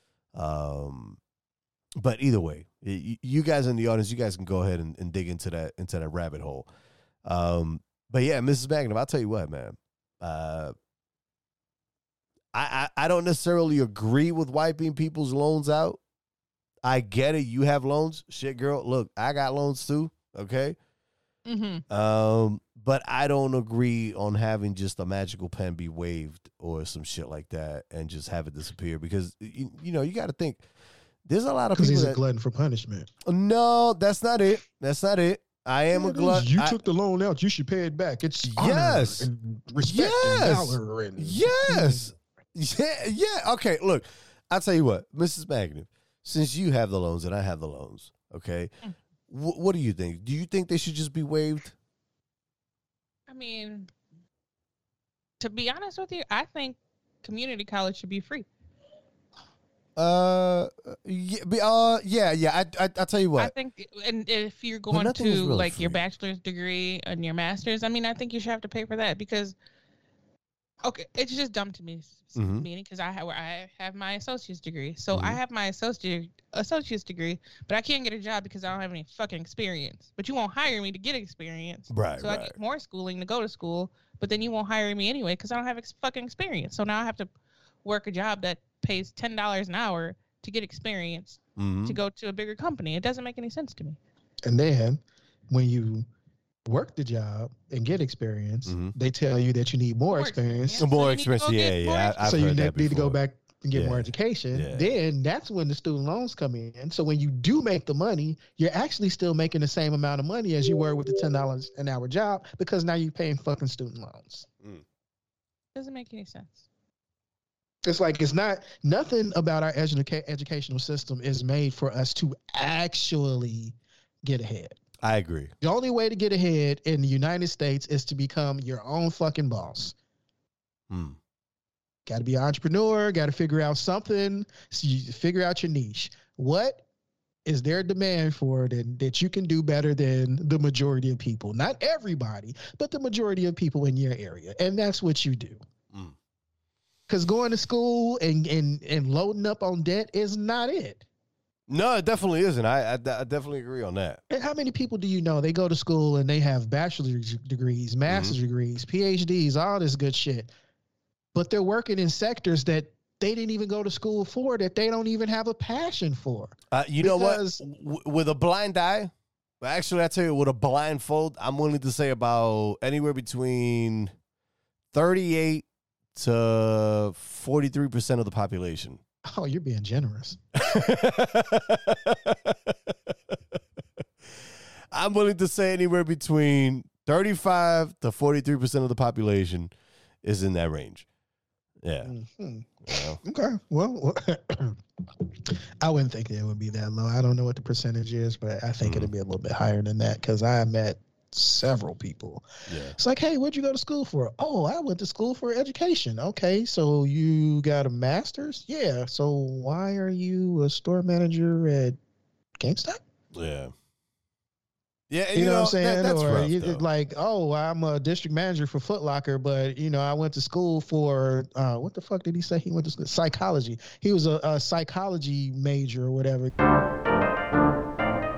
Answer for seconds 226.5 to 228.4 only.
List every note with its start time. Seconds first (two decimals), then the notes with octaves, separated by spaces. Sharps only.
226.59 D2 D3 G3 A4 C5
227.05 G2 F3 A3 A#4 D5
227.21 C5 D#5
227.37 D5 F5
227.52 D2 D3 F3 A#3 D4
227.99 A2 F3 C4 D#4 D5 F5
228.22 D#5